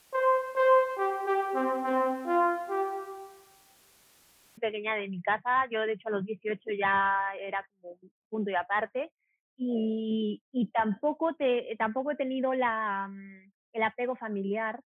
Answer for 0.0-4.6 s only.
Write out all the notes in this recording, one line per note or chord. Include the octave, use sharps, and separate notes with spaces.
C5
C5
G4
G4
C4
C4
F4
G4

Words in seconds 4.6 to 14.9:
pequeña de mi casa. Yo de hecho a los 18 ya era como punto y aparte. Y, y tampoco, te, tampoco he tenido la, mm, el apego familiar